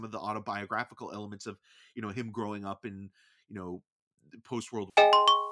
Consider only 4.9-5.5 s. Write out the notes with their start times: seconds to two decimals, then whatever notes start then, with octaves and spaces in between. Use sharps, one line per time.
4.97 G#4 D#5 G5 G#5
5.13 C6
5.28 C#6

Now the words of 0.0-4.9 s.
of the autobiographical elements of you know him growing up in you know post world